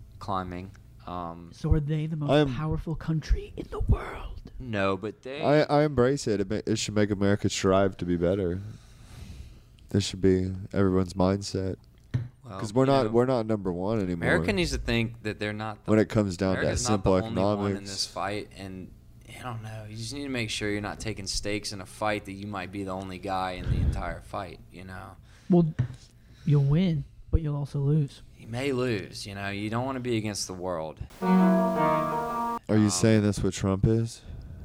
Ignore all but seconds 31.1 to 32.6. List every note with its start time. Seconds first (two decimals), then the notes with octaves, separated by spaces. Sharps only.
31.22 F#3 A#3
31.40 E4
31.58 A#3
31.76 D#3 A#3
31.94 A#3
32.12 A#3
32.30 A#3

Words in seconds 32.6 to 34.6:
Are you Um, saying that's what Trump is?